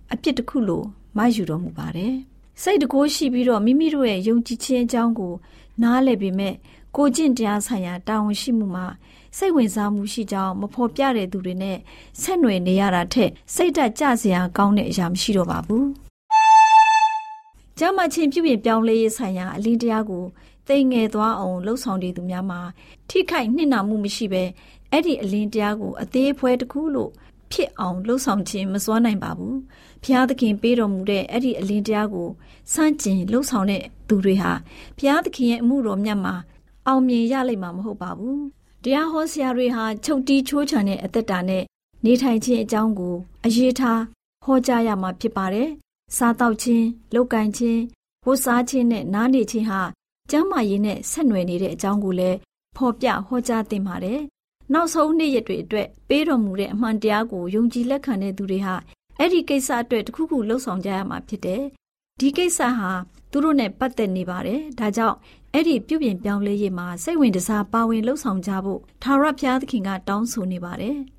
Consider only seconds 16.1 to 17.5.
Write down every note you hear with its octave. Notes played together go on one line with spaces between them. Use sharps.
A5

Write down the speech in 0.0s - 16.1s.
အပြစ်တစ်ခုလိုမယူတော်မူပါတယ်စိတ်တကိုးရှိပြီးတော့မိမိတို့ရဲ့ယုံကြည်ခြင်းအကြောင်းကိုနားလည်ပေမဲ့ကိုကျင့်တရားဆိုင်ရာတာဝန်ရှိမှုမှာစိတ်ဝင်စားမှုရှိကြောင်းမဖော်ပြတဲ့သူတွေနဲ့ဆက်နွယ်နေရတာထက်စိတ်ဓာတ်ကြစရာကောင်းတဲ့အရာမရှိတော့ပါဘူး။